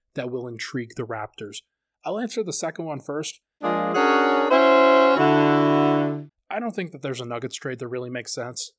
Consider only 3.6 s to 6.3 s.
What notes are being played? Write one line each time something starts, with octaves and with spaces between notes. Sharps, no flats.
F3 G#3 A#3 D4 F4 G#4
C#4 D4 F#4 G#4 A#4 C#5
C#4 E4 F#4 C5
D3 E4 F#4